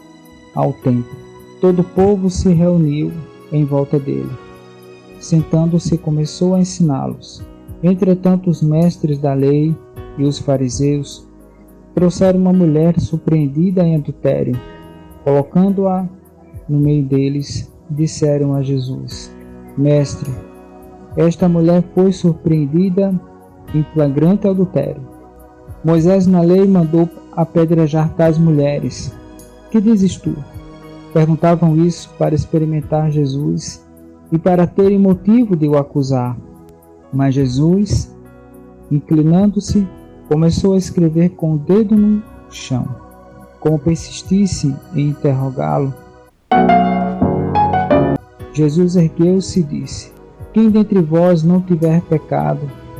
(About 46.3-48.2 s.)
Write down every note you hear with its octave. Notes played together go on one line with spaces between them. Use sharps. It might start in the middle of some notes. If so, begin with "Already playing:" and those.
B1 B2 A3 F#5
F5
F#1 F#2 D3
G#5
F#5
D2 C#3 F3 D5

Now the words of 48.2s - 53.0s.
Jesus ergueu-se e disse: Quem dentre vós não tiver pecado,